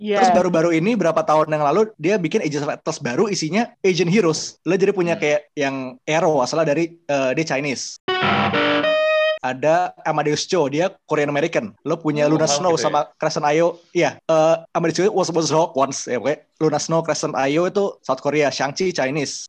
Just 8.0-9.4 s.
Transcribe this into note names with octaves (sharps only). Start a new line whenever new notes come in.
F#4
C#2 G2
D4 A#4
D#5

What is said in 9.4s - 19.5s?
Ada Amadeus Cho dia Korean American. Lo punya Oh, Luna Snow gitu ya. sama Crescent Ayo. Iya, eh, Amadeus Cho was was Hawk once ya pokoknya. Luna Snow, Crescent Ayo itu South Korea, Shang-Chi Chinese.